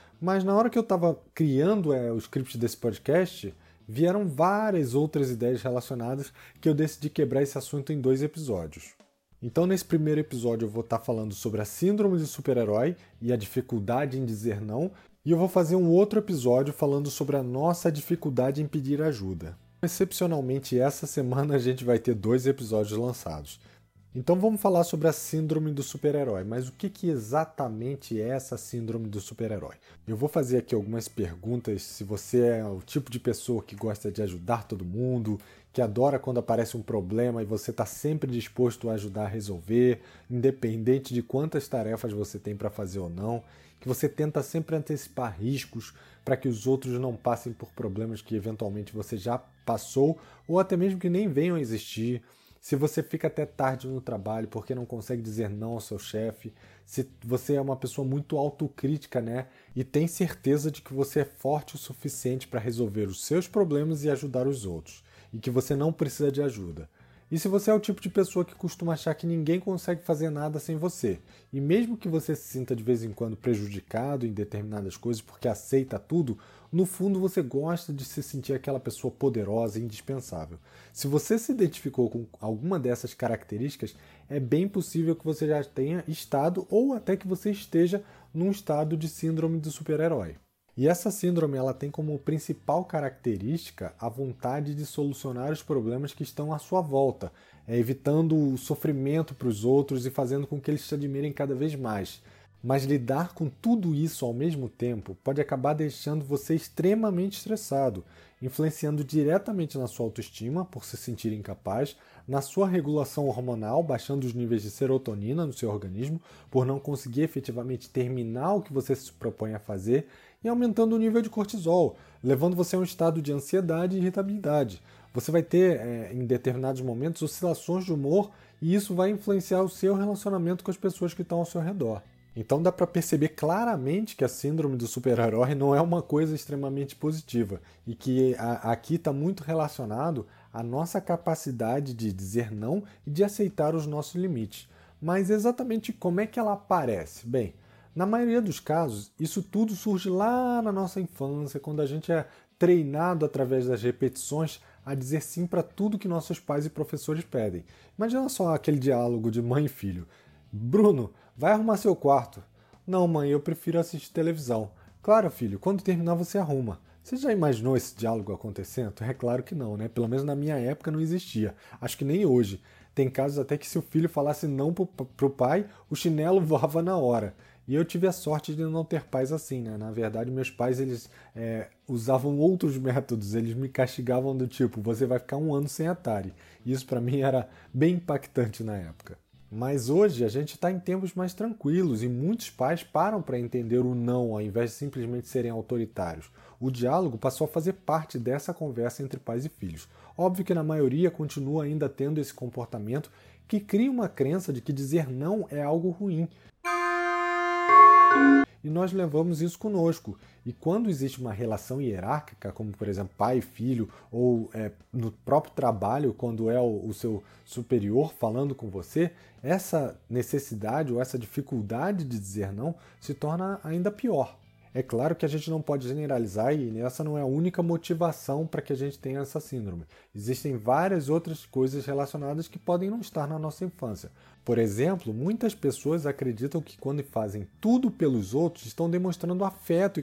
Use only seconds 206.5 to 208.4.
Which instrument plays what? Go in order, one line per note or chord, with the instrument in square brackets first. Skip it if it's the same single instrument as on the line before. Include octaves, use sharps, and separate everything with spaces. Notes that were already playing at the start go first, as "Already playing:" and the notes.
[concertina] F4 [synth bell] D#6 G6 D7
[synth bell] G#4 [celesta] C#6 C7
[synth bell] C#4 G#4 [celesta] F#6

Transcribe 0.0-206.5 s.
Mas na hora que eu estava criando é, o script desse podcast, vieram várias outras ideias relacionadas que eu decidi quebrar esse assunto em dois episódios. Então, nesse primeiro episódio, eu vou estar falando sobre a síndrome de super-herói e a dificuldade em dizer não, e eu vou fazer um outro episódio falando sobre a nossa dificuldade em pedir ajuda. Excepcionalmente, essa semana a gente vai ter dois episódios lançados. Então vamos falar sobre a síndrome do super-herói, mas o que, que, exatamente é essa síndrome do super-herói? Eu vou fazer aqui algumas perguntas. Se você é o tipo de pessoa que gosta de ajudar todo mundo, que adora quando aparece um problema e você está sempre disposto a ajudar a resolver, independente de quantas tarefas você tem para fazer ou não, que você tenta sempre antecipar riscos para que os outros não passem por problemas que eventualmente você já passou ou até mesmo que nem venham a existir se você fica até tarde no trabalho porque não consegue dizer não ao seu chefe, se você é uma pessoa muito autocrítica, né? E tem certeza de que você é forte o suficiente para resolver os seus problemas e ajudar os outros, e que você não precisa de ajuda. E se você é o tipo de pessoa que costuma achar que ninguém consegue fazer nada sem você, e mesmo que você se sinta de vez em quando prejudicado em determinadas coisas porque aceita tudo, no fundo você gosta de se sentir aquela pessoa poderosa e indispensável. Se você se identificou com alguma dessas características, é bem possível que você já tenha estado ou até que você esteja num estado de síndrome do super-herói. E essa síndrome ela tem como principal característica a vontade de solucionar os problemas que estão à sua volta, é, evitando o sofrimento para os outros e fazendo com que eles te admirem cada vez mais. Mas lidar com tudo isso ao mesmo tempo pode acabar deixando você extremamente estressado, influenciando diretamente na sua autoestima por se sentir incapaz, na sua regulação hormonal, baixando os níveis de serotonina no seu organismo por não conseguir efetivamente terminar o que você se propõe a fazer e aumentando o nível de cortisol, levando você a um estado de ansiedade e irritabilidade. Você vai ter, é, em determinados momentos, oscilações de humor e isso vai influenciar o seu relacionamento com as pessoas que estão ao seu redor. Então dá para perceber claramente que a síndrome do super-herói não é uma coisa extremamente positiva e que a, aqui está muito relacionado à nossa capacidade de dizer não e de aceitar os nossos limites. Mas exatamente como é que ela aparece? Bem, na maioria dos casos, isso tudo surge lá na nossa infância, quando a gente é treinado através das repetições a dizer sim para tudo que nossos pais e professores pedem. Imagina só aquele diálogo de mãe e filho. Bruno, vai arrumar seu quarto. Não, mãe, eu prefiro assistir televisão. Claro, filho, quando terminar você arruma. Você já imaginou esse diálogo acontecendo? É claro que não, né? Pelo menos na minha época não existia. Acho que nem hoje. Tem casos até que se o filho falasse não pro, pro pai, o chinelo voava na hora. E eu tive a sorte de não ter pais assim, né? Na verdade, meus pais eles é, usavam outros métodos. Eles me castigavam do tipo: você vai ficar um ano sem Atari. Isso para mim era bem impactante na época. Mas hoje a gente está em tempos mais tranquilos e muitos pais param para entender o não ao invés de simplesmente serem autoritários. O diálogo passou a fazer parte dessa conversa entre pais e filhos. Óbvio que na maioria continua ainda tendo esse comportamento que cria uma crença de que dizer não é algo ruim